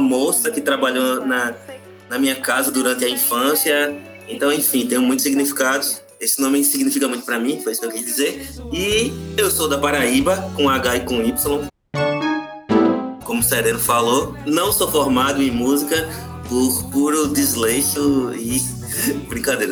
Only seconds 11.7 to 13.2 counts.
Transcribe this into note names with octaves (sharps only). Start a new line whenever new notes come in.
D3 D4 C#6 E7
D#4 G#5
A2 G3 A3 B3 E4
C4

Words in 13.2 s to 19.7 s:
como o Sereno falou. Não sou formado em música por puro desleixo e. Brincadeira,